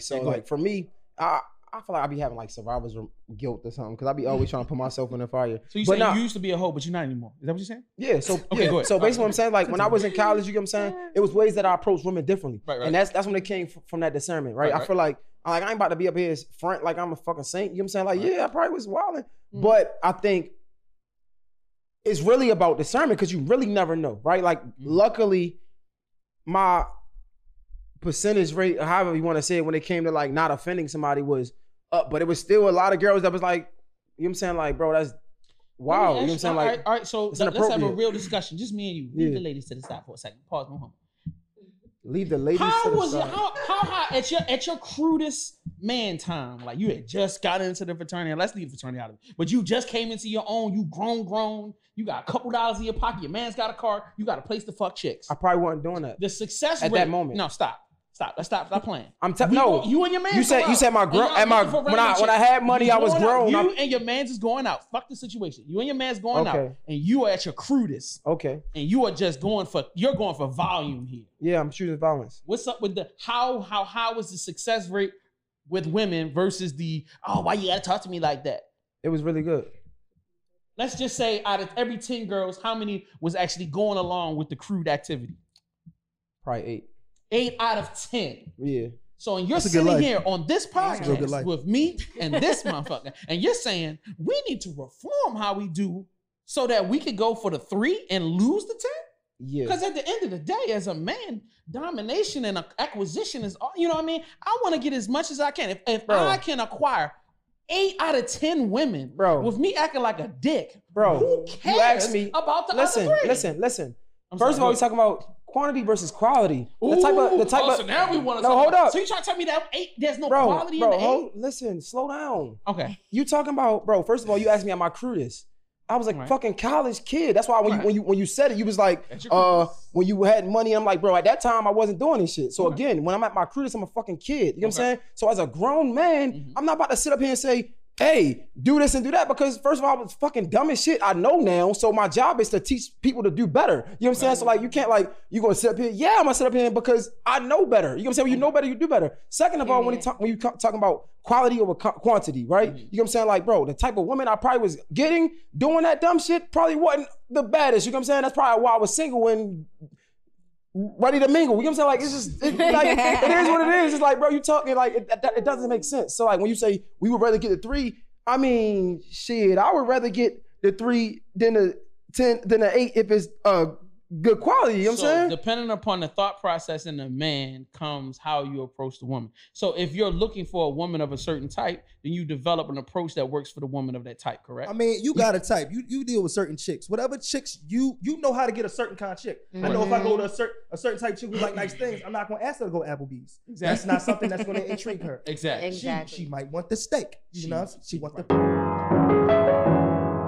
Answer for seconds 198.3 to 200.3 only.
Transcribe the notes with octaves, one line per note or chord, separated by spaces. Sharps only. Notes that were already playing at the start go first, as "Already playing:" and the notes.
Already playing: G#1 F#2 E3 G#4
G#1 F#2 E3
G#4
E5
C#5
G#1 F#2 E3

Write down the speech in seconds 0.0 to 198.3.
So Yeah, like for me, I I feel like I be having like survivor's guilt or something because I be always trying to put myself in the fire. So you but say nah, you used to be a hoe, but you're not anymore. Is that what you're saying? yeah, so Okay, yeah. go ahead. So basically, what I'm saying, like when I was in college, you get what I'm saying, it was ways that I approached women differently, Right, right. and that's that's when it came from that discernment, right? Right, I right. feel like I'm like I ain't about to be up here as front like I'm a fucking saint. You know what I'm saying? Like Right. yeah, I probably was wilding, Mhm. but I think it's really about discernment because you really never know, right? Like mm-hmm. luckily, my percentage rate, however you want to say it, when it came to like not offending somebody was up, but it was still a lot of girls that was like, you know what I'm saying? Like, bro, that's wow. You know what I'm saying? Like, right, all right. So it's let, us have a real discussion, just me and you. Leave Yeah. the ladies to the side for a second. Pause, no homo. Leave the ladies How was it? How how high at your at your crudest man time? Like you had just got into the fraternity. Let's leave the fraternity out of it. But you just came into your own. You grown, grown. You got a couple dollars in your pocket. Your man's got a car. You got a place to fuck chicks. I probably wasn't doing that. The success At rate. that moment. No, stop, stop. Let's stop. Stop playing. I'm te- We no. go- you and your man. You said- you said my girl. and my- when I- when I had money, I was out. grown. You I'm- and your man's is going out. Fuck the situation. You and your man's going out, and you are at your crudest, Okay. and you are just going for you're going for volume here. Yeah, I'm choosing violence. What's up with the how how how is the success rate with women versus the oh why you gotta talk to me like that? It was really good. Let's just say out of every 10 girls, how many was actually going along with the crude activity? Probably eight. Eight out of 10. Yeah. So and you're That's sitting life. here on this That's a real good podcast with me and this motherfucker, and you're saying we need to reform how we do so that we could go for the three and lose the 10? Yeah. Because at the end of the day, as a man, domination and acquisition is all, you know what I mean? I want to get as much as I can. If, if Bro. I can acquire eight out of 10 women Bro. with me acting like a dick, Bro, who you cares asked me- about the Listen, other three? listen, listen. I'm First of all, sorry, we're talking about quantity versus quality. The type of the type oh, of so now we want to No, talk hold about- up. So you trying to tell me that eight, there's no bro, quality bro, in the eight? hold, listen, slow down. Okay. You talking about, bro? First of all, you asked me at my crudest. I was like Right. fucking college kid. That's why when Right. you when you when you said it, you was like, uh, when you had money. I'm like, bro, at that time I wasn't doing this shit. So Okay. again, when I'm at my crudest, I'm a fucking kid. You know what I'm saying? So as a grown man, Mhm. I'm not about to sit up here and say, hey, do this and do that because first of all, I was fucking dumb as shit. I know now. So my job is to teach people to do better. You know what I'm saying? So like, you can't like, you gonna sit up here? Yeah, I'm gonna sit up here because I know better. You know what I'm saying? When you know better, you do better. Second of all, when you talk, when you talking about quality over quantity, right? Mm-hmm. You know what I'm saying? Like, bro, the type of woman I probably was getting doing that dumb shit probably wasn't the baddest. You know what I'm saying? That's probably why I was single and ready to mingle. You know what I'm saying? Like it's just it, like it is what it is. It's like, bro, you talking like it, it, doesn't make sense. So like when you say we would rather get the three, I mean, shit, I would rather get the three than the ten than the eight if it's uh good quality. You know what so I'm saying? depending upon the thought process in the man comes how you approach the woman. So if you're looking for a woman of a certain type, then you develop an approach that works for the woman of that type, correct? I mean, you got a type. You you deal with certain chicks. Whatever chicks you you know how to get a certain kind of chick. I know if I go to a certain a certain type chick who like nice things, I'm not gonna ask her to go to Applebee's. That's not something that's gonna intrigue her. exactly. Exactly. She, she might want the steak. You She- know, she, she want the right.